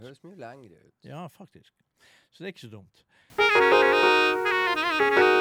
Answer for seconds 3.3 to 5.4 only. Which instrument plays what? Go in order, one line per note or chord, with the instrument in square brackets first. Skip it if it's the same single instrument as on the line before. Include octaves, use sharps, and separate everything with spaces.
[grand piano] G#4 [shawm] A#4
[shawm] G#4
[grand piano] F#4 A#4
[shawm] C#4
[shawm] D#4 [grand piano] G#4 C5
[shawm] C#4
D#4
[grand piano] F#4 A#4
[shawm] G#4
F#4
F4
D#4
F4
D#4
[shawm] C#4 [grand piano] G#4
[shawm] C#4
[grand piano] F#4 A#4
[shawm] D#4